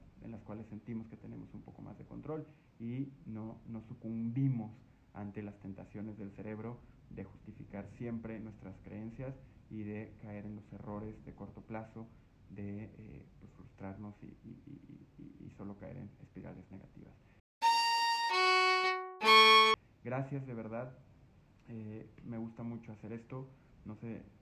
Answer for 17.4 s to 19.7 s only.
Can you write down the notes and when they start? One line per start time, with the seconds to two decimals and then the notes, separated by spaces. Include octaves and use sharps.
17.62 A#5
18.31 F#4
19.21 A3 C#6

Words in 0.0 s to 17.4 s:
en las cuales sentimos que tenemos un poco más de control y no nos sucumbimos ante las tentaciones del cerebro de justificar siempre nuestras creencias y de caer en los errores de corto plazo, de eh, pues, frustrarnos y, y, solo caer en espirales negativas.